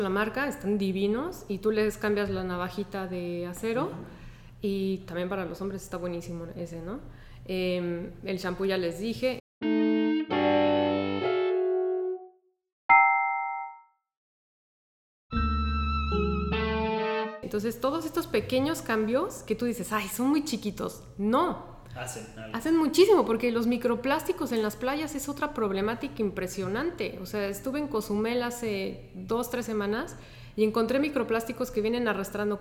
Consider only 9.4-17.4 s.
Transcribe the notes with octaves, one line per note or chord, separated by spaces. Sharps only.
A3 D#4
G2 G3 D4 F#4 A4 G#5
F#4 G#4 E5 F5
G5 A#5 E6 C7
D2 C#3 A#3 E6 G6
F3 G3 G#4
A3
D#5